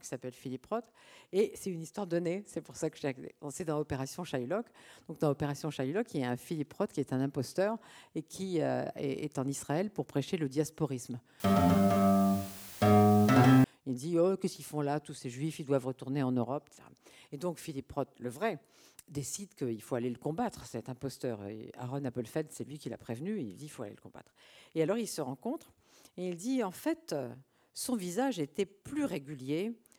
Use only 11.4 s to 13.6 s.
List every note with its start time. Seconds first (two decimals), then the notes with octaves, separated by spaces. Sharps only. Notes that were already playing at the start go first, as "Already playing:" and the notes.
11.44 G2
11.56 F2
11.70 G2
11.90 G2
12.82 G#2
13.29 C3
13.36 B2
13.44 C3